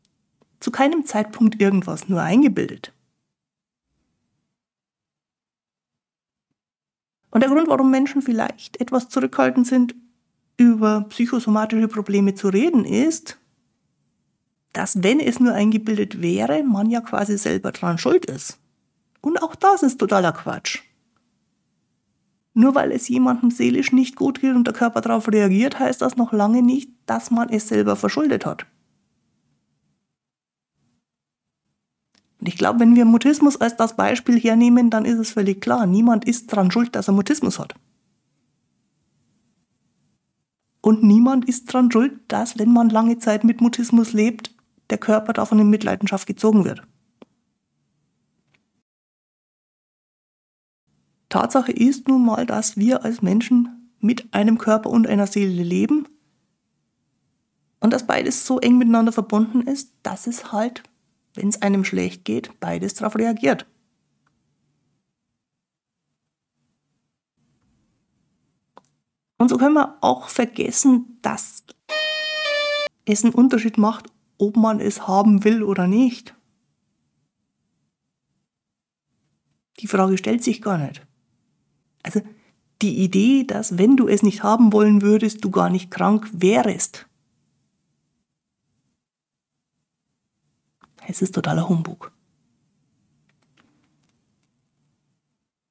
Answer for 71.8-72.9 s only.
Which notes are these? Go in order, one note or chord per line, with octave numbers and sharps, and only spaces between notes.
D#5
D5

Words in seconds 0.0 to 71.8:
zu keinem Zeitpunkt irgendwas nur eingebildet. Und der Grund, warum Menschen vielleicht etwas zurückhaltend sind, über psychosomatische Probleme zu reden, ist, dass wenn es nur eingebildet wäre, man ja quasi selber dran schuld ist. Und auch das ist totaler Quatsch. Nur weil es jemandem seelisch nicht gut geht und der Körper darauf reagiert, heißt das noch lange nicht, dass man es selber verschuldet hat. Und ich glaube, wenn wir Mutismus als das Beispiel hernehmen, dann ist es völlig klar, niemand ist daran schuld, dass er Mutismus hat. Und niemand ist daran schuld, dass, wenn man lange Zeit mit Mutismus lebt, der Körper davon in Mitleidenschaft gezogen wird. Tatsache ist nun mal, dass wir als Menschen mit einem Körper und einer Seele leben und dass beides so eng miteinander verbunden ist, dass es halt, wenn es einem schlecht geht, beides darauf reagiert. Und so können wir auch vergessen, dass